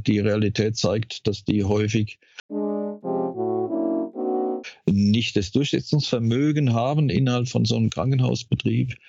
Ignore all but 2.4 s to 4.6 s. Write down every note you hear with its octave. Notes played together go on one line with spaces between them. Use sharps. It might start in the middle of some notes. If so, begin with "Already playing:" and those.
G#3 D4
C3 F3 G#3 C4 C#4 G4
A2 F#4
F#3 A#3 C#4 D4 E4
A#3 C4 D4 D#4 F#4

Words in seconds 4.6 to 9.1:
nicht das Durchsetzungsvermögen haben innerhalb von so einem Krankenhausbetrieb.